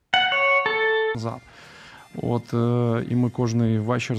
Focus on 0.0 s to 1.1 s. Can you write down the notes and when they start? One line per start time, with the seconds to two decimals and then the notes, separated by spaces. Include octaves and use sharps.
0.14 F#5
0.32 C#5
0.66 A4